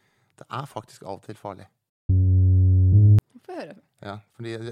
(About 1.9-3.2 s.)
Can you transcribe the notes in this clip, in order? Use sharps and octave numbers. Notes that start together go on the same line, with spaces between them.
F#2
G#2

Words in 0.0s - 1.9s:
Det er faktisk av og til farlig.